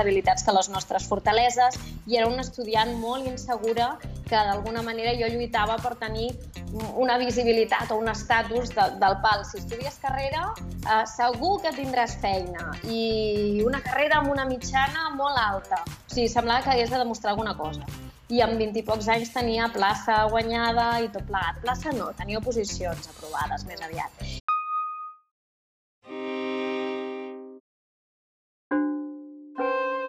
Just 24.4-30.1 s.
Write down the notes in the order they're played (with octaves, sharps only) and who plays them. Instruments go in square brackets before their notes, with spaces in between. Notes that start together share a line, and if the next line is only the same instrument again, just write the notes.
[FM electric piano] D#6
[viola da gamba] C4 D#4 G4
[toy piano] D4 F#4 C5
[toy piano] C#4 B4 G#5 [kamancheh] C5